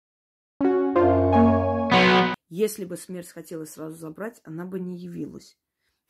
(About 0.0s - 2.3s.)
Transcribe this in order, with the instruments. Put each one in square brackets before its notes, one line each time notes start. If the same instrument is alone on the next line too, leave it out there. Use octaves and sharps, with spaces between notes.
[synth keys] C#4 F#4
[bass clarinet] F#2 [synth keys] D4 F4 C5
[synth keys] A#3 C#5 G#5
[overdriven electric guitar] F#3 B3 [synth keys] C#5 C6 G#6